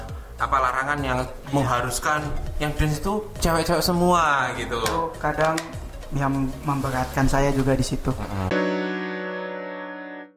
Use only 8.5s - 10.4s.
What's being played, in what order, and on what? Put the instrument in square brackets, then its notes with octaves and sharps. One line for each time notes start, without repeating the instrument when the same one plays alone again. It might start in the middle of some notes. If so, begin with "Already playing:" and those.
[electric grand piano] F#3 D4 D#4 B4 C#5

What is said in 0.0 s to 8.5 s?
apa larangan yang mengharuskan yang dance itu cewek-cewek semua gitu itu kadang yang memberatkan saya juga di situ.